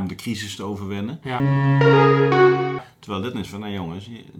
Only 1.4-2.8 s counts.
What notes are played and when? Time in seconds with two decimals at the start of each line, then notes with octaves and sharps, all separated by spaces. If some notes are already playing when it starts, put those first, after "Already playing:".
Already playing: C#3
1.81 A#4
1.93 G#4
2.32 F#4